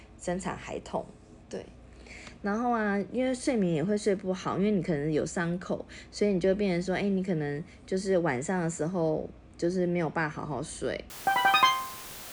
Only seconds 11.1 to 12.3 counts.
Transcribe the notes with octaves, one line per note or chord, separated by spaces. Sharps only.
G5
B5
G5
D#6
C6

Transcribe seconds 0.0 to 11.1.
生产还痛，对，然后啊，因为睡眠也会睡不好，因为你可能有伤口，所以你就变成说，哎，你可能就是晚上的时候就是没有办法好好睡。